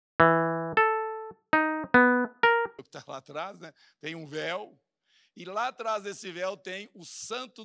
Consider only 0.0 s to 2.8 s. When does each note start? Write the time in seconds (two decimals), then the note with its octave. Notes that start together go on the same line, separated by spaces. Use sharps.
0.20 E3
0.77 A4
1.53 D#4
1.94 B3
2.43 A#4